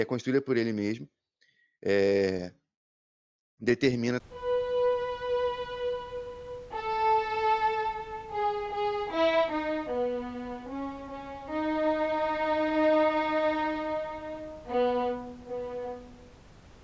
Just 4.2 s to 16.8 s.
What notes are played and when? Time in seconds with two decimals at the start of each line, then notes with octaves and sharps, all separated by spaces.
4.34 B4
6.74 A4
8.33 G#4
8.72 G#4
9.12 E4
9.52 D#4
9.92 B3
10.71 C#4
11.11 C#4
11.50 D#4
14.69 B3
15.48 B3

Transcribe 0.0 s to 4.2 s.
é construída por ele mesmo, é, determina